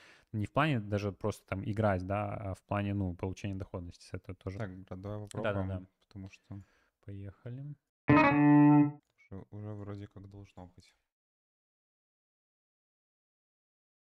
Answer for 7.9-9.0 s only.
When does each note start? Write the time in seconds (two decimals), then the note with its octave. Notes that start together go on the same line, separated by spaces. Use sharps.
8.09 D3
8.17 D#4
8.24 C#4
8.31 D3